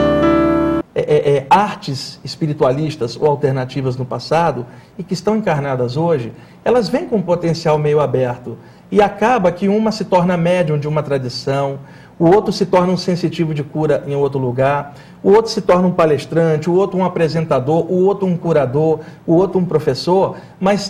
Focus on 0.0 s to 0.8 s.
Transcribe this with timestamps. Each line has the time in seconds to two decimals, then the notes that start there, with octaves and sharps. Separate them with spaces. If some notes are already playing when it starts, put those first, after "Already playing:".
Already playing: D2 C3 E3 A3 D4
0.22 E4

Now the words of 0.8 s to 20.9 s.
é, é, é, artes espiritualistas ou alternativas no passado e que estão encarnadas hoje, elas vêm com um potencial meio aberto. E acaba que uma se torna médium de uma tradição, o outro se torna um sensitivo de cura em outro lugar, o outro se torna um palestrante, o outro um apresentador, o outro um curador, o outro um professor, mas